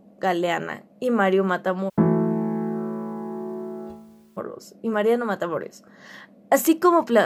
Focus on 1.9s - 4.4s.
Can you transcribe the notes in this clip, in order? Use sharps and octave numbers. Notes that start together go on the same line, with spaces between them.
E3 F#3 A3